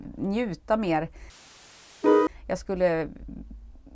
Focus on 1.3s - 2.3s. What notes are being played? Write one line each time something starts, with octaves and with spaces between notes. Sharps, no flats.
D#4 G#4 A#4 B4